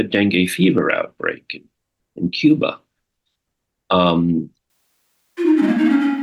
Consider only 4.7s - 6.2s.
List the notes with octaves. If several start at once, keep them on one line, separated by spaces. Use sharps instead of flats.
F4
D#4
C#4
G#3
A#3
D#4
A#3
C#4
C#4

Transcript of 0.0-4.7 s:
a dengue fever outbreak in, in Cuba. Um,